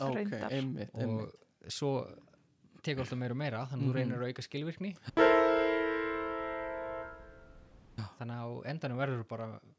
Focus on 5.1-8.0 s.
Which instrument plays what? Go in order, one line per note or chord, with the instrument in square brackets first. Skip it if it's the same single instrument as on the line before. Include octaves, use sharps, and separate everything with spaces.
[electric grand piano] E4 A4 A#4 C5